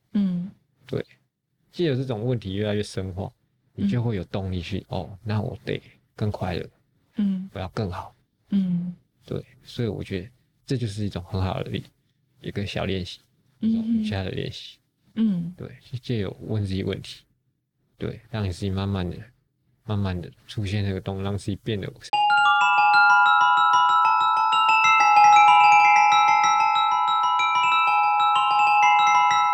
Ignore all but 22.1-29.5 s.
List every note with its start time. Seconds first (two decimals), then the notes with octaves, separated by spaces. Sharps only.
22.13 G#5 F7
22.30 F6
22.37 F7
22.45 D6
22.61 B5 E7
22.78 G#5
22.94 F6
23.10 B5
23.26 E6
23.41 B5
23.57 E6
23.73 B5
23.89 E6
24.05 A5
24.21 E6
24.37 A5
24.52 E6 F7
24.69 A5 E7
24.84 E6 C7
25.00 G#5 B6
25.16 G#5
25.24 B6
25.33 E6 D7
25.48 B5 F7
25.60 E7
25.64 G#5
25.72 D7
25.80 G#5 C7
25.96 A5 B6
26.12 E6 B6
26.28 A5 C7
26.44 E6 B6
26.60 A5
26.75 E6
26.92 B5
27.08 E6
27.23 B5
27.39 E6 D7
27.55 B5
27.63 E7
27.72 E6
27.87 G#5
28.03 G#5
28.20 E6
28.35 C6 F7
28.51 G#5
28.59 E7
28.67 G#5
28.83 B5 C7
28.99 E6
29.07 C7
29.15 B5
29.31 E6 B6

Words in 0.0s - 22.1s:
嗯，对。既有这种问题越来越深化，你就会有动力去、嗯、哦，那我得更快乐。嗯，我要更好。嗯，对。所以我觉得这就是一种很好的一个小练习，嗯，瑜伽的练习。嗯，对，借由问自己问题，对，让你自己慢慢的、慢慢的出现那个动，让自己变得